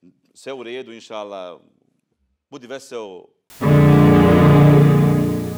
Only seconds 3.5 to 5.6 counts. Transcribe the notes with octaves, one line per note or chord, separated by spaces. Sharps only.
F2 A#2 D3 G#3